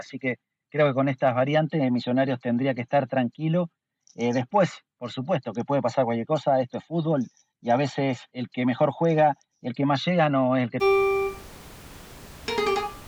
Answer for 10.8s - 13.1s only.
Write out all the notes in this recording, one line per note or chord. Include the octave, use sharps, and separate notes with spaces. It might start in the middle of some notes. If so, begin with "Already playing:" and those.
Already playing: G4
A#4
G#4
G4
G#4